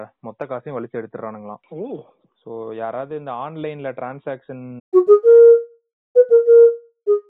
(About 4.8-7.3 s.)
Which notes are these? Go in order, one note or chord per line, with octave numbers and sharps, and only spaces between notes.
F#4
G#4
A#4
B4
A#4
A#4
G#4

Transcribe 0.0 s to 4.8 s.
மொத்த காசையும் வலிச்சு எடுத்துறானுங்களாம் ஓ. ஸோ யாராவது இந்த ஆன்லைன்ல டிரான்சாக்ஷன்